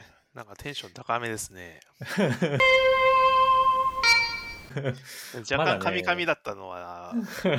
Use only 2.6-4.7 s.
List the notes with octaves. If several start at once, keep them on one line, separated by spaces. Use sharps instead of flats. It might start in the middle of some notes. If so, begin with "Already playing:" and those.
Already playing: C5
A#4